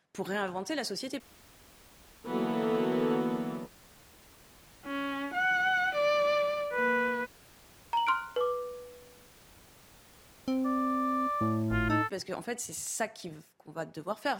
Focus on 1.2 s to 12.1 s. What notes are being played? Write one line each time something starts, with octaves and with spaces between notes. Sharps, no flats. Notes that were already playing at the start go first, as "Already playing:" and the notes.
D3 E3 F#3 A#3 B3 A4
C#4
F#5
D5
A#3 B4
A#5 F#7
C6 F6 F#6 D7
B4 D6
C4
D5
A2
G#1 F4
D#4 A4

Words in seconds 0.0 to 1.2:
pour réinventer la société.